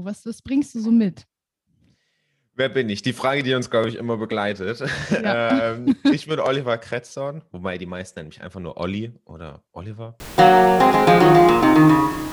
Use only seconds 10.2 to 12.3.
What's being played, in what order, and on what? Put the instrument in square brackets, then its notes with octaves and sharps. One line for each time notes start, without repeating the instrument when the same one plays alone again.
[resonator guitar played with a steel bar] F#3 A#3 [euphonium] F#4
[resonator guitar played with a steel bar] G#3 C4
G#3 C4
F3 G#3
[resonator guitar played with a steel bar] D#3 F#3 [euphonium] F4
[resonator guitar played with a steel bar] F3 G#3
A#2
[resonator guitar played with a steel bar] C3 [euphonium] D#4
[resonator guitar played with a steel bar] D#3
C#3